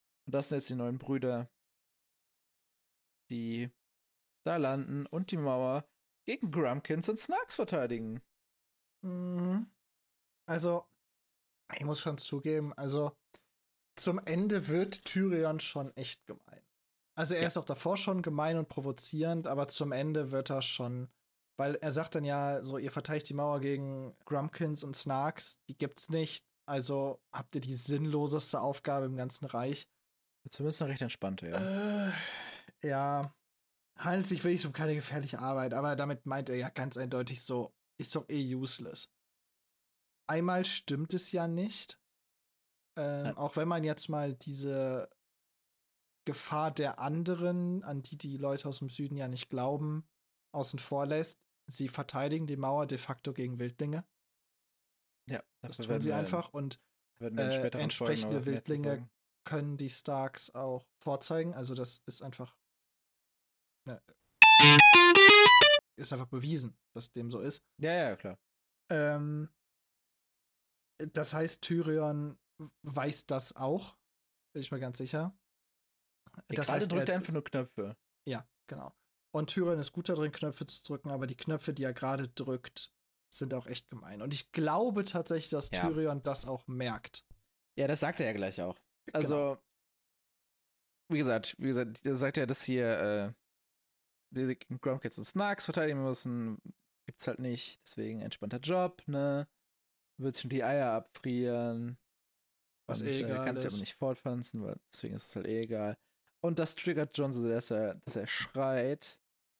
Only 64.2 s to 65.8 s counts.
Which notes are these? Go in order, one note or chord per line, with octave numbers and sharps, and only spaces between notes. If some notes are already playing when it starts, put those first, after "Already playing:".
A5
D3
G#5
F4
G4
G#4
B5
D5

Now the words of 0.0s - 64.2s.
Und das sind jetzt die neuen Brüder, die da landen und die Mauer gegen Grumpkins und Snarks verteidigen. Mhm. Also, ich muss schon zugeben, also zum Ende wird Tyrion schon echt gemein. Also er Ja. ist auch davor schon gemein und provozierend, aber zum Ende wird er schon, weil er sagt dann ja so, ihr verteidigt die Mauer gegen Grumpkins und Snarks, die gibt's nicht, also habt ihr die sinnloseste Aufgabe im ganzen Reich. Zumindest eine recht entspannte, ja. Äh, ja, handelt sich wirklich um keine gefährliche Arbeit, aber damit meint er ja ganz eindeutig so, ist doch eh useless. Einmal stimmt es ja nicht. Ähm, auch wenn man jetzt mal diese Gefahr der anderen, an die die Leute aus dem Süden ja nicht glauben, außen vor lässt. Sie verteidigen die Mauer de facto gegen Wildlinge. ja, Das tun sie einfach und äh, entsprechende Folgen Wildlinge können die Starks auch vorzeigen. Also das ist einfach ne,